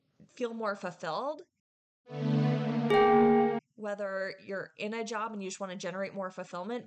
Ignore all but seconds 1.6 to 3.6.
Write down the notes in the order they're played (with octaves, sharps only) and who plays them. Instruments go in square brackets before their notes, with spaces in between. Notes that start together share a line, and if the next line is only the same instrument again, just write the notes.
[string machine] D3 A3 B3
A#3
[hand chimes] G#4 G5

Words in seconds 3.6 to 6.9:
whether you're in a job and you just want to generate more fulfillment.